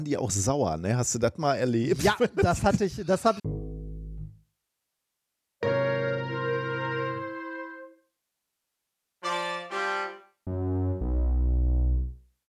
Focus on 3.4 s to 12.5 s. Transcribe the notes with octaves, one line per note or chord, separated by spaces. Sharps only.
G#1
G#2 C3 A#4 C5 C#5
E4 C5
F3 D5
F3 G3 C4
F#2
B1